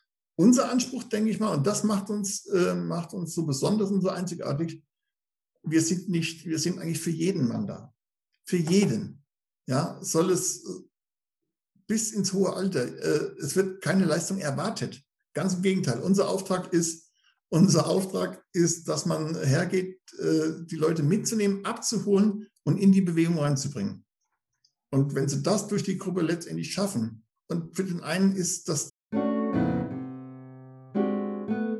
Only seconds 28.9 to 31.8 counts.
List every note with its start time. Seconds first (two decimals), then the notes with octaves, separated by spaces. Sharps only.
29.12 A3 C#4 D4 F#4
29.53 F2 A#2 C#3 B3 E4
29.91 C3
30.94 G#3 C4 D4 F#4 G4
31.48 A3 B3